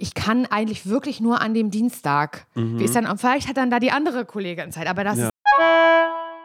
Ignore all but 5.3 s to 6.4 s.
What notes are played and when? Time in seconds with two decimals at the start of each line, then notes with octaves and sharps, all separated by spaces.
5.46 G#5
5.52 C#5
5.59 E4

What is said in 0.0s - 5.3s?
Ich kann eigentlich wirklich nur an dem Dienstag. Wie ist dann, und vielleicht hat dann da die andere Kollegin Zeit, aber das Ja.